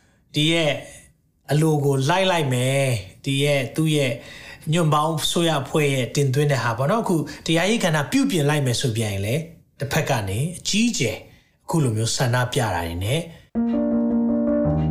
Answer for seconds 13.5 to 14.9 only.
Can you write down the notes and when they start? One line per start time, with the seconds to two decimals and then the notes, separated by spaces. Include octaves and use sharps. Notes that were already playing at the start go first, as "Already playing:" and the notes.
13.55 A#3
13.73 D4
13.91 A#3
14.10 A#3
14.28 D4
14.47 D4
14.65 D#2